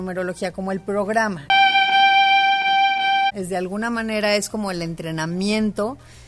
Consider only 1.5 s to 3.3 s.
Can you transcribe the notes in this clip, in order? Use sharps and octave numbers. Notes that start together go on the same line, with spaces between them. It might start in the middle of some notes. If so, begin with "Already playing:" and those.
Already playing: G5
G5
G5
G5